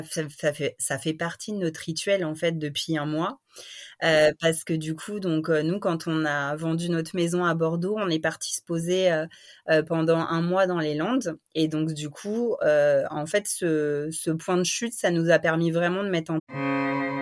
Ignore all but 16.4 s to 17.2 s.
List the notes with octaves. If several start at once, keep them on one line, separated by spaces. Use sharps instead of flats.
C#3 C5